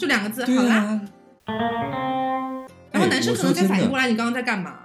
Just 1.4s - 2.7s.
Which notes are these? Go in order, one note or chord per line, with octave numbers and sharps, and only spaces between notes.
A3
A#3
A#3
C#3
C4